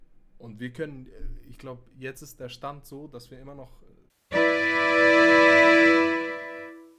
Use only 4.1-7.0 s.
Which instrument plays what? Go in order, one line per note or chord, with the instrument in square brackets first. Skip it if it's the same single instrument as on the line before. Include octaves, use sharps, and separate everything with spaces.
[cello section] E4 B4 D5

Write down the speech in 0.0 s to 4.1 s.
Und wir können, äh, ich glaube, jetzt ist der Stand so, dass wir immer noch äh,